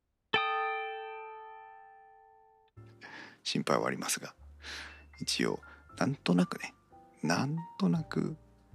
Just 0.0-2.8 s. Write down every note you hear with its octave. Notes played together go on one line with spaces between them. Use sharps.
A4 G5 D#6